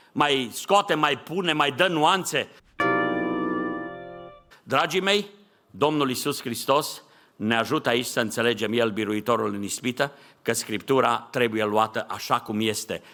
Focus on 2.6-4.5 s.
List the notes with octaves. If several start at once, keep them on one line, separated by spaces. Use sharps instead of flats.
B1 C3 F3 E4 D5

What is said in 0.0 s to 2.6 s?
mai scoate, mai pune, mai dă nuanțe.